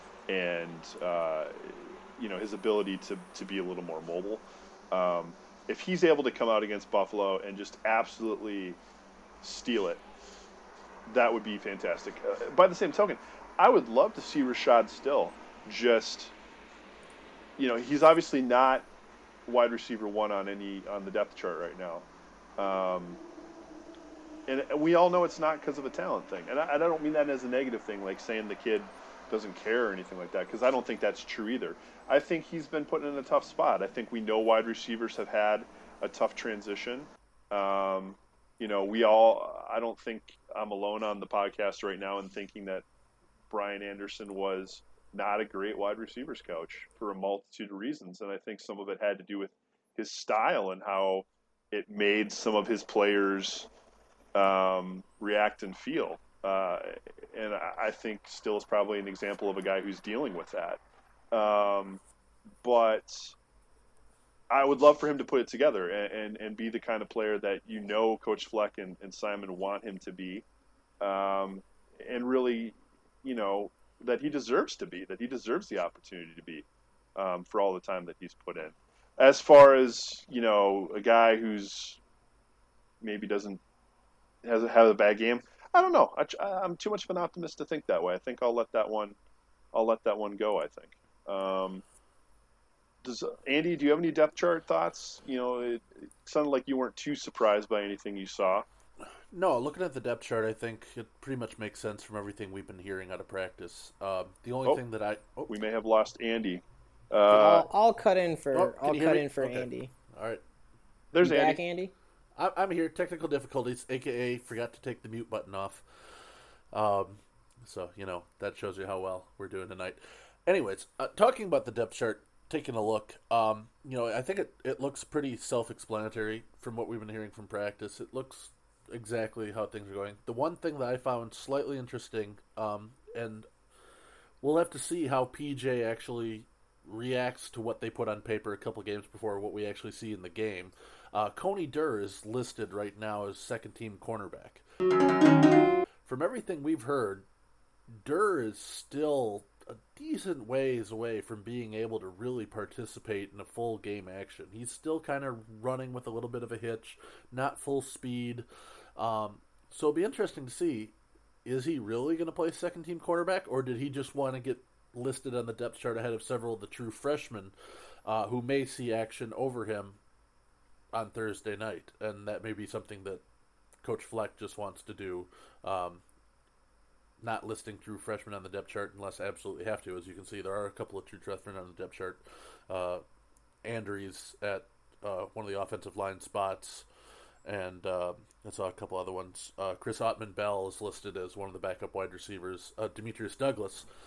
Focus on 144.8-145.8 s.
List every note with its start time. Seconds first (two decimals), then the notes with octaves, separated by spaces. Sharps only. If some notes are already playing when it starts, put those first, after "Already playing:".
Already playing: F#3
144.91 F#2
145.00 C#4
145.08 F#2
145.21 D#4
145.25 D#3 C#4
145.43 F#3 D#4
145.51 F4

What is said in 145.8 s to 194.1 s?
From everything we've heard, Durr is still a decent ways away from being able to really participate in a full game action. He's still kind of running with a little bit of a hitch, not full speed. Um, so it'll be interesting to see is he really going to play second team quarterback, or did he just want to get listed on the depth chart ahead of several of the true freshmen uh, who may see action over him on Thursday night, and that may be something that Coach Fleck just wants to do. Um, not listing true freshmen on the depth chart unless absolutely have to. As you can see, there are a couple of true freshmen on the depth chart. Uh, Andries at uh, one of the offensive line spots and uh, I saw a couple other ones. Uh, Chris Autman-Bell is listed as one of the backup wide receivers. Uh, Demetrius Douglas